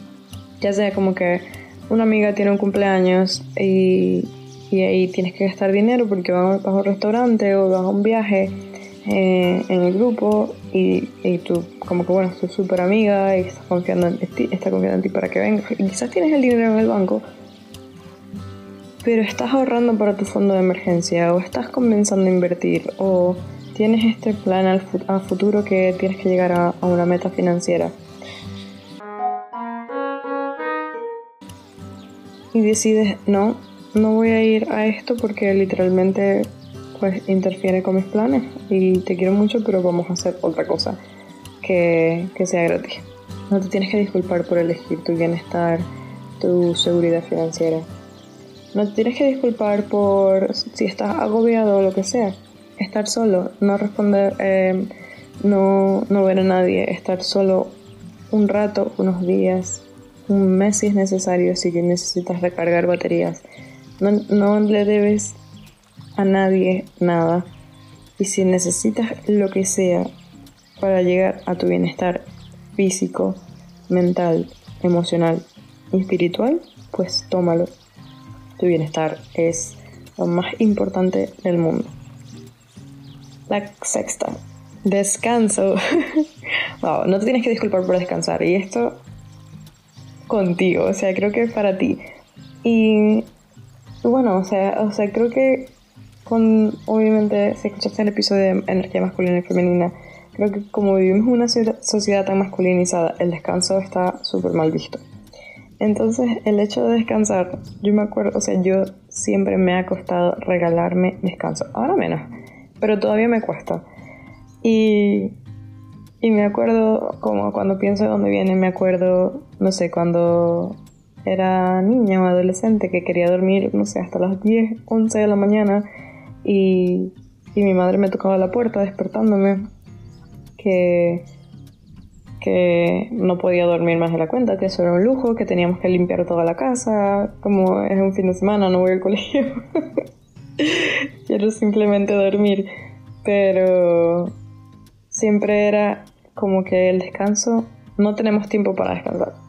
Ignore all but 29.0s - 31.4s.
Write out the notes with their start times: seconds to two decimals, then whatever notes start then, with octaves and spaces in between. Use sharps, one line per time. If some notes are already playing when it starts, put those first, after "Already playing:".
Already playing: G#3
29.19 F#5
29.53 A#3 B5
29.89 C#4 B4
30.23 C#4 B4
30.58 D#4 B4
30.94 A#4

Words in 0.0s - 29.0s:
ya sea como que una amiga tiene un cumpleaños y y ahí tienes que gastar dinero porque vas a un restaurante o vas a un viaje eh, en el grupo y, y, tú como que bueno, tu súper amiga y estás confiando en ti, está confiando en ti para que vengas y quizás tienes el dinero en el banco pero estás ahorrando para tu fondo de emergencia o estás comenzando a invertir o tienes este plan al a futuro que tienes que llegar a, una meta financiera